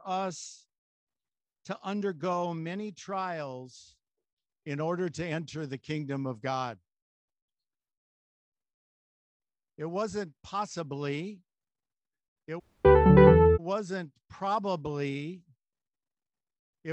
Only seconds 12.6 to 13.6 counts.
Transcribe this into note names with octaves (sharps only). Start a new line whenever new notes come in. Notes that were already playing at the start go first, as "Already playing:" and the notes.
D2 G4 B4
A4
D3 F#3 A4
G4 B4
E2 A4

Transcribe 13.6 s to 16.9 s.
wasn't probably, it